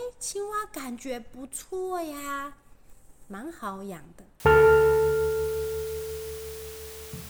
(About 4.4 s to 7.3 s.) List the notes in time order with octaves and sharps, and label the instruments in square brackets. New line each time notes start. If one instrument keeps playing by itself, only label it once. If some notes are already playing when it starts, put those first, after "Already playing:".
[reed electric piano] D2 A4 F6